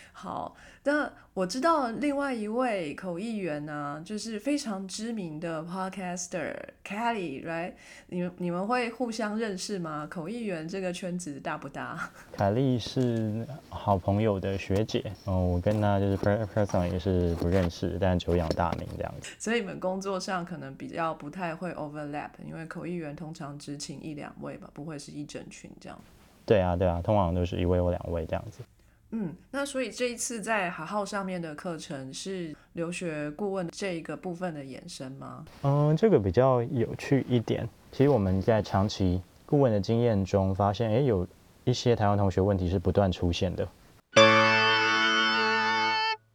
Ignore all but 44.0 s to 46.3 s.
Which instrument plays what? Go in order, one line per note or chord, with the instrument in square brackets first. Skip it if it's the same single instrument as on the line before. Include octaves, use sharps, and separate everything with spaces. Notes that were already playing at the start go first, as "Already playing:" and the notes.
[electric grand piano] A2 [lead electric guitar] A4 [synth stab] C#5 D6 [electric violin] F#6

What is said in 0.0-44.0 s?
好，那我知道另外一位口译员呢，就是非常知名的 podcaster Kelly，right？你们你们会互相认识吗？口译员这个圈子大不大？凯莉是好朋友的学姐，嗯，我跟她就是 person 也是不认识，但久仰大名这样子。所以你们工作上可能比较不太会 overlap，因为口译员通常只请一两位吧，不会是一整群这样。对啊，对啊，通常都是一位或两位这样子。嗯，那所以这一次在好号上面的课程是留学顾问这一个部分的延伸吗？嗯，这个比较有趣一点。其实我们在长期顾问的经验中发现，哎，有一些台湾同学问题是不断出现的，